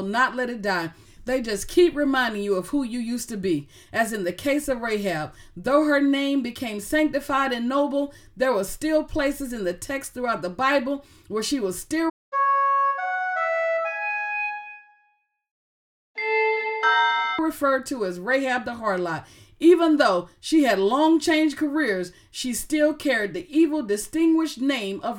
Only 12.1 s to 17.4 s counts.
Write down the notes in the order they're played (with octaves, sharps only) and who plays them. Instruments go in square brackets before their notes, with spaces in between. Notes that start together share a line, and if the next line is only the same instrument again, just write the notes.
[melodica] C#5
F#5
E5
G#5
[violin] A4 [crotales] C7
[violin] F#5 [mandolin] A#5 [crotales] E6 G6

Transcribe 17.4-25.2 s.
referred to as Rahab the harlot. Even though she had long changed careers, she still carried the evil, distinguished name of